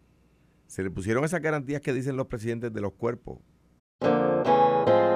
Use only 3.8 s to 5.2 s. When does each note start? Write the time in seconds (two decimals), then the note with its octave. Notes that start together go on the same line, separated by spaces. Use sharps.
4.01 F2 D3 F3 A#3
4.45 E2 C#3 E3 A3 C#4
4.87 A2 F3 G#3 C4 F4